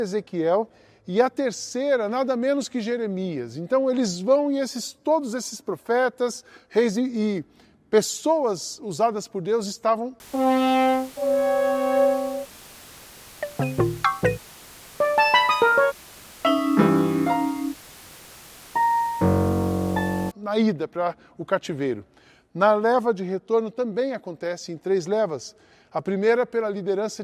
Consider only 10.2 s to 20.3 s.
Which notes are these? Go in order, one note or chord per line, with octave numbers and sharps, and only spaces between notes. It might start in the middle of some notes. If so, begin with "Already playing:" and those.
C4
C4 C#5
D5
C#3 C4 C5 D#7
A1 A#2 D#3 F4
G5 C#6 D6 E6 G6 C7
A#1 A2 D3 B4 A#6 D#7
D5
A5
B5
D#6
A#4
C#5
C#4 D#4 E5
G2 E3 G3
F5 A#5
A#5
F#1
A5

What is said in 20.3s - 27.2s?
na ida para o cativeiro. Na leva de retorno também acontece em três levas. A primeira pela liderança